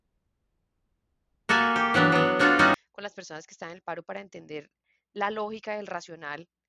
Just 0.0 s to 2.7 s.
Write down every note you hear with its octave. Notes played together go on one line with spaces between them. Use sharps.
A#3 F#4 A4 E5 G#5
G4
E3 F#3 B3 D4
F#3 B3
A3 D4 F4 F#4 A4
G3 C#4 D#4 F4 F#4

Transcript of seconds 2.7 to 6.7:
con las personas que están en el paro para entender la lógica del racional